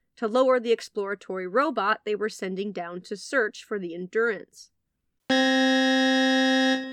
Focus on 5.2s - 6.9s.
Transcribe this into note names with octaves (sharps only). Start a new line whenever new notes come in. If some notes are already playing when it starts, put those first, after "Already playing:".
C4 G#6 A#6